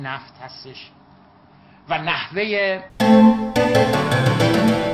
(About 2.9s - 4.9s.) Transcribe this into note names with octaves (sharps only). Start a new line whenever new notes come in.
A3 C4
B3 D4
A3 C4
D3 F#3
C3 E3
D3 F#3
E3 G3
F#3 A3
E3 G3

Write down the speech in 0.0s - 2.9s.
نفت هستش و نحوه